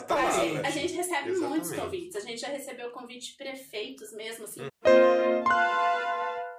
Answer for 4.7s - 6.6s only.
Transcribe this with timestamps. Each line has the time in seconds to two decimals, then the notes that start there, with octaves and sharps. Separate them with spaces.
4.85 A#3 C4 F4 C5 D#5
5.46 B4 F5 A5 C6 F#6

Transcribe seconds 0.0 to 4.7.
Tá A gente, a gente recebe Exatamente. muitos convites. A gente já recebeu convite de prefeitos mesmo, assim, Uhum.